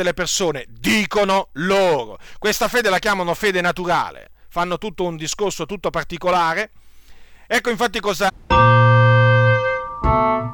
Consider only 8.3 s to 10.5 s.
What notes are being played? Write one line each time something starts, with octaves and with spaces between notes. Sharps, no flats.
A#2 C5 A#5 D6
B2 A3